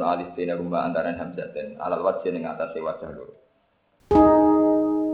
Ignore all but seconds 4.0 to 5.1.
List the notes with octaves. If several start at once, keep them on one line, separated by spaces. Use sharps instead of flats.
D#4 G#4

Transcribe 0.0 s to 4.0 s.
alif dene rumah antara hamzah den alal wajh ning atase wajah loro